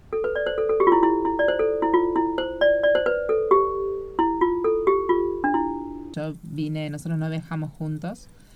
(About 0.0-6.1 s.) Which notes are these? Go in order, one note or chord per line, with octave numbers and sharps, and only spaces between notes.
A4
B4
D5
C5
A4
A4
G4
F4
E4
E4
E4
D5
C5
A4
E4
F4
E4
C5
D5
D5
C5
B4
A4
G4
E4
F4
A4
G4
F4
D4
E4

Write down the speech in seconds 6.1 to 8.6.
Yo vine nosotros no viajamos juntos.